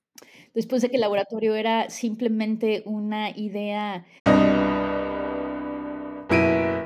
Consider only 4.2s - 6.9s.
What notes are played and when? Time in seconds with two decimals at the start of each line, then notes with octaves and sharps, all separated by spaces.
4.26 C2 G2 B2 G3 B3 D#5
6.29 F#1 B2 E4 D7 D#7